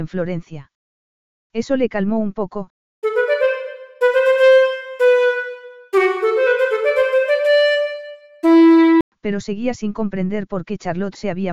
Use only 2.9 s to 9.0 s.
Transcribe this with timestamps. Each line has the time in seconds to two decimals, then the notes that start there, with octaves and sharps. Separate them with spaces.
3.03 A4
3.15 B4
3.28 D5
3.40 C5
4.01 B4
4.14 C5
4.25 C5
4.38 C5
5.00 B4
5.93 G4
5.97 F#4
6.22 A4
6.37 C5
6.47 B4
6.59 C5
6.71 A4
6.84 D5
6.96 C5
7.12 C5
7.28 D5
7.45 D5
8.43 E4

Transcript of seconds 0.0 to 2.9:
en Florencia. Eso le calmó un poco,